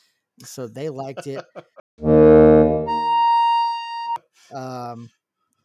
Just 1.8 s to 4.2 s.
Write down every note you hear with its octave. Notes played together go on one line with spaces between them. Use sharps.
D#2
A#5